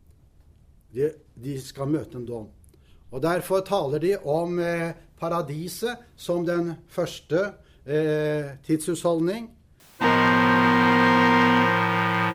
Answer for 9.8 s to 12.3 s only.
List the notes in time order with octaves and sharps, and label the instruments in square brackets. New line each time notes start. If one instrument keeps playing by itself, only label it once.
[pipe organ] A2 F3 [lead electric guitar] B3 D#5 [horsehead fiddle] A#4 [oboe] C5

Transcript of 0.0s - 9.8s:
De, de skal møte en dom. Og Derfor taler de om eh, paradiset som den første eh, tidshusholdning.